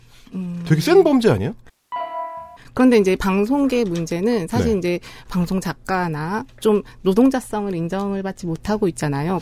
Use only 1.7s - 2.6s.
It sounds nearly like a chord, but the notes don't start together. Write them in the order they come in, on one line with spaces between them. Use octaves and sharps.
B5 F5 E5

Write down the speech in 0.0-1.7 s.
음. 되게 센 범죄 아니에요?